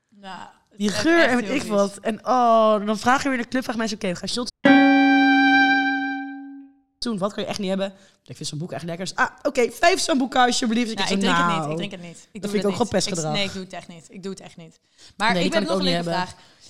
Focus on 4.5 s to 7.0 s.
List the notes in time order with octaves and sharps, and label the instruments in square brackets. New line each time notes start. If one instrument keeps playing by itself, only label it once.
[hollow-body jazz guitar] C#4 [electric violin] G5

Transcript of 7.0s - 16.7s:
doen. Wat kan je echt niet hebben? Ik vind sambuca echt lekker. Dus, ah, oké, vijf sambuca alsjeblieft. Nou, zo, ik drink het nou. niet. Ik drink het niet. Ik Dat vind ik het ook gewoon pestgedrag. Ik- Nee, ik doe het echt niet. Ik doe het echt niet. Maar Nee, ik heb nog ik een vraag.